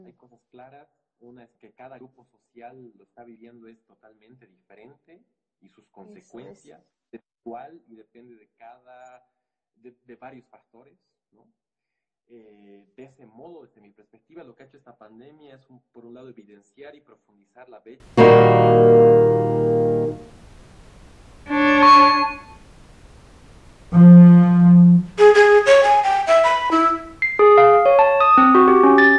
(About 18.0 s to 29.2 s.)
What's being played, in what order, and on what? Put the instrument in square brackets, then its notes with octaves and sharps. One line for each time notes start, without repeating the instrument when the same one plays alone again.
[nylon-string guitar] A#2 D#3 G3 A#3 F#4
[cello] D4 C#5
[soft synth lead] A5 [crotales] C#6
[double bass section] F3
[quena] G#4
G#4
C#5
G#5
G5
E5
B5
E4
[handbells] C7
G#4
F5
C#5
A5
D#6
C4
F#4
G4
C#4
A6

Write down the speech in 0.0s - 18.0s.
hay cosas claras. Una es que cada grupo social lo está viviendo es totalmente diferente y sus consecuencias es. igual y depende de cada, de, de varios factores, ¿no? Eh, de ese modo, desde mi perspectiva, lo que ha hecho esta pandemia es, por un lado, evidenciar y profundizar la,